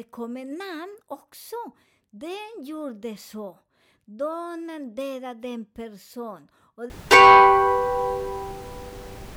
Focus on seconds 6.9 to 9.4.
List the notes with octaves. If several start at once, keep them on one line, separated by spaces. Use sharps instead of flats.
G4 B4 C#6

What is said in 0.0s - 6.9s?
kommer namn också. Den gjorde så. Donen dödade en person. Och